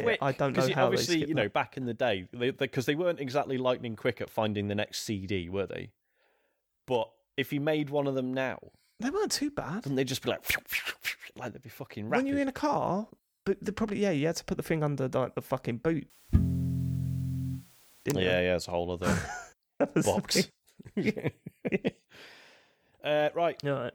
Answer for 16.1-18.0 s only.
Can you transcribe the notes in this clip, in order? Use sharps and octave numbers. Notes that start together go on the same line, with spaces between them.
F2 C3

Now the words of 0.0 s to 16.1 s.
quick. I don't know how obviously they you know that. back in the day because they, weren't exactly lightning quick at finding the next CD, were they? But if you made one of them now, They weren't too bad. wouldn't they just be like like they'd be fucking rapid? When you're in a car, but the probably yeah, you had to put the thing under like the fucking boot,